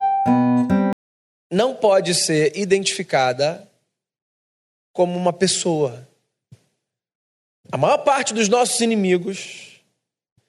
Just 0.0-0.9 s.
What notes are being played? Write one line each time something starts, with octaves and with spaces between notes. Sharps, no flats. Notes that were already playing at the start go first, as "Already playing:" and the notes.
Already playing: G5
B2 B3
G3 C4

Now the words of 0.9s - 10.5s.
não pode ser identificada como uma pessoa. A maior parte dos nossos inimigos